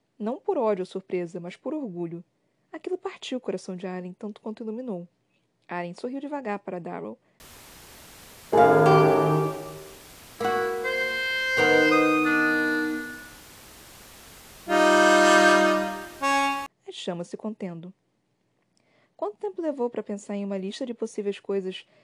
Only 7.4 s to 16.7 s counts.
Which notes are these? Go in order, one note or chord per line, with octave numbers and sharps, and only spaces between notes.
F#2 A2 D#3 G#4 F5
G4
A#3 E4 F#4
C5
D#3 B3 A#4
D#6
D4
G3 D#4 F4
C#4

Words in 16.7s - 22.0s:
as chamas se contendo. Quanto tempo levou para pensar em uma lista de possíveis coisas